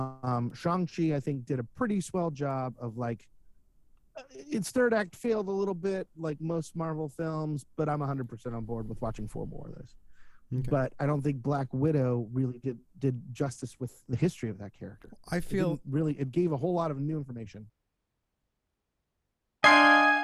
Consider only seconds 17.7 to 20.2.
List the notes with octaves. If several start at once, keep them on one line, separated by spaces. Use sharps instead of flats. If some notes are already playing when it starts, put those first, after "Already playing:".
D4 D#5 F5 G5 G#5 C6 G#6 C7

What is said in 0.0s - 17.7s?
um, Shang-Chi, I think, did a pretty swell job of like its third act failed a little bit, like most Marvel films, but I'm 100% on board with watching four more of those. Okay. But I don't think Black Widow really did did justice with the history of that character. I feel didn't really it gave a whole lot of new information.